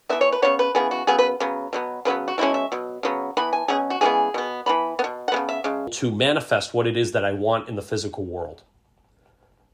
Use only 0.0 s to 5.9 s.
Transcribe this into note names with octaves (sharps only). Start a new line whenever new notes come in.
E3 B3 E5
C#5
B4
C#3 G#3 B3 C#5
B4
C#3 E3 B3 G#4
F#4
C#3 F#3 B3 G#4
B4
C#3 F#3 B3
B2 F#3 B3
C#3 F#3 B3 B4
F#4
B2 G#3 C#4 E4
E5
B2 F#3
C#3 F#3 B3
E3 B3 B5
G#5
B2 F#3 C#4 G#4
F#4
C#3 E3 G#3 B3 G#4
B2 B3
E3 B3 B5
B3
B2
F#5
C#3 G#3 B3
E5
C#3 G#3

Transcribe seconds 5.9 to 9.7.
to manifest what it is that I want in the physical world.